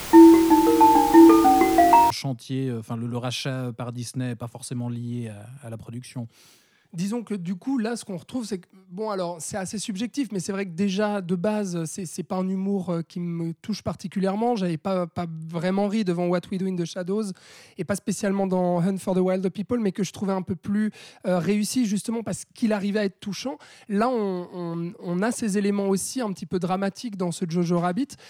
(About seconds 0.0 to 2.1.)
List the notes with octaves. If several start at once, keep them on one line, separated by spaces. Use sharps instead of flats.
E4
F#4
D#4
A#4
A5
D4
E4
A4
C#4
F#4
F5
A#5